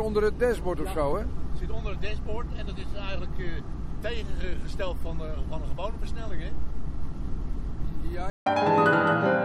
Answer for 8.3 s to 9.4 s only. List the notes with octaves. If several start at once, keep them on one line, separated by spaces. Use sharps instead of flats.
G2 G5
G#5
E3 G#3 A5
G2 D#6
F#6
E3 G#3 F6
A#2 F#6
G3 C4